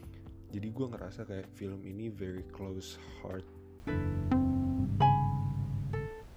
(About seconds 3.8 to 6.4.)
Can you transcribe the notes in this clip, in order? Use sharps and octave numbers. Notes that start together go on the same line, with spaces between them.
F#1 E2 D4 E4 A4 B4
C4
G#1 G2 C3
C#3 G#5 B5
A4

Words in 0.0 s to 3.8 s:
Jadi gue ngerasa kayak film ini very close heart